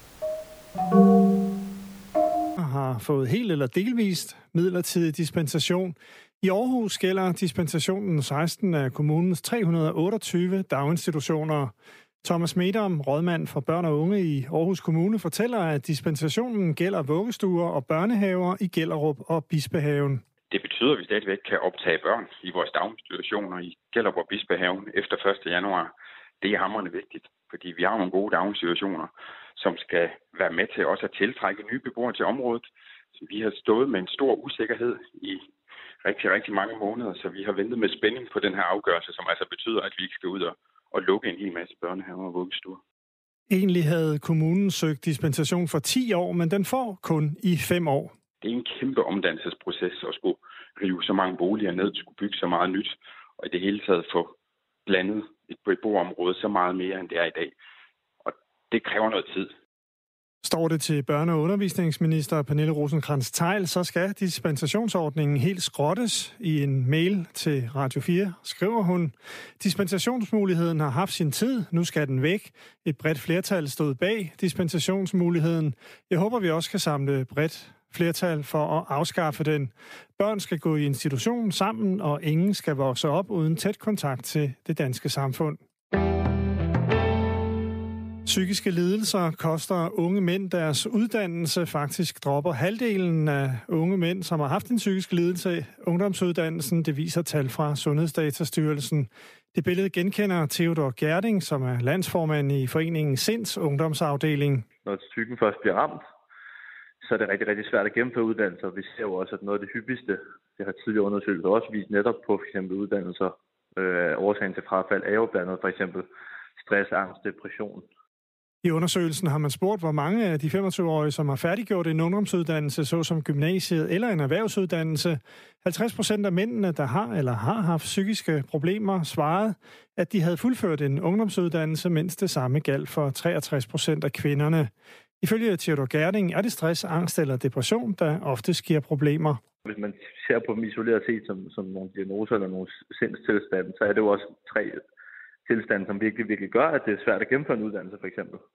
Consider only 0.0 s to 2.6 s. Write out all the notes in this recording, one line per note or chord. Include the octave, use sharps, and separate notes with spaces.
D#5
F3 F#5
G3 G4 A#4 F5 C#6
D#4 D#5 F5